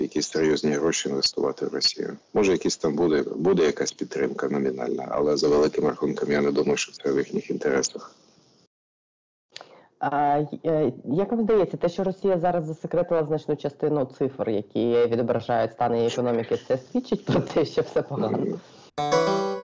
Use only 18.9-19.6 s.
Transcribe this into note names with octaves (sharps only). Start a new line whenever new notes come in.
D3
E3 B4 C#5
G3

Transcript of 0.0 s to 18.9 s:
якісь серйозні гроші інвестувати в Росію. Може, якісь там буде буде якась підтримка номінальна, але за великим рахунком я не думаю, що це в їхніх інтересах. А, е, Як вам здається, те, що Росія зараз засекретила значну частину цифр, які відображають стан її економіки, це свідчить про те, що все погано?